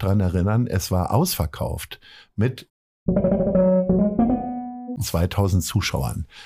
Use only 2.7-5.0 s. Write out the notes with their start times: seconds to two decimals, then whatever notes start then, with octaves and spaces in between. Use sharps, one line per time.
3.08 F#3
3.16 G3
3.24 F#3
3.31 G3
3.40 F#3
3.46 G3
3.55 F#3
3.89 F#3
3.98 G#3
4.19 A#3
4.29 B3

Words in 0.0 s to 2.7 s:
dran erinnern, es war ausverkauft mit